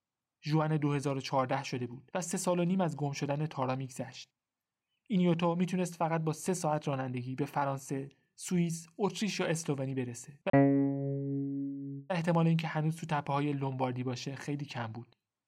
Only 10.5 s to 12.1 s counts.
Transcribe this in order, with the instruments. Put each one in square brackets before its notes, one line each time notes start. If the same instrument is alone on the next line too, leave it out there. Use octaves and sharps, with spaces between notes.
[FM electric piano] C#3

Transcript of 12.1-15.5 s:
احتمال اینکه هنوز تو تپه های لومباردی باشه خیلی کم بود.